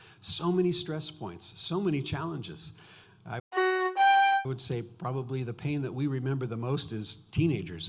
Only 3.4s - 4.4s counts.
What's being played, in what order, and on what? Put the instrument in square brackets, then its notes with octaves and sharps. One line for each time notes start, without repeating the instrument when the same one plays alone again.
[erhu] F#4
G5